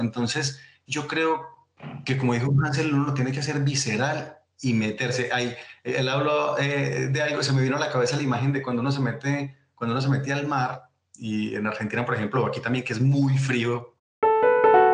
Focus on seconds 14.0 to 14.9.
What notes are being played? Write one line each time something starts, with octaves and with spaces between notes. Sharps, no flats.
A4
B4
A4
F#4